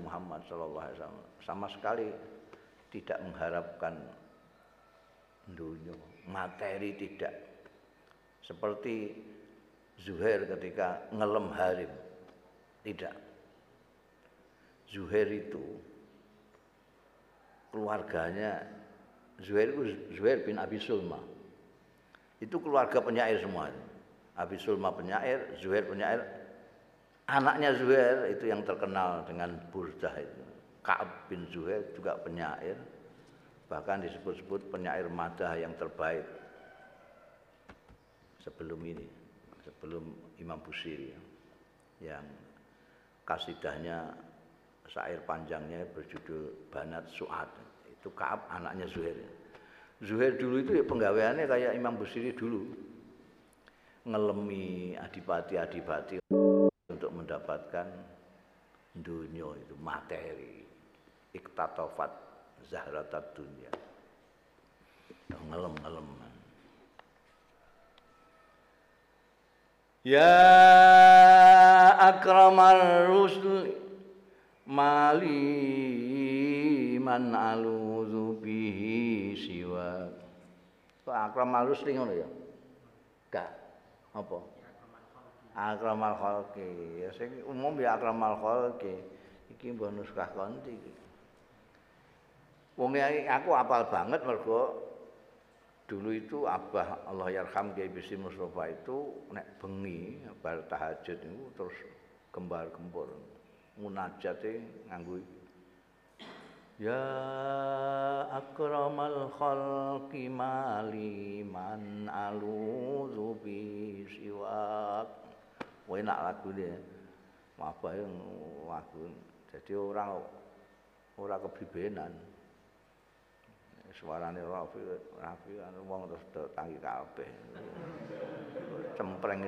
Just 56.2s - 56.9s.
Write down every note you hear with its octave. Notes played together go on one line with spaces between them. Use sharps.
G3 D4 A4 C#5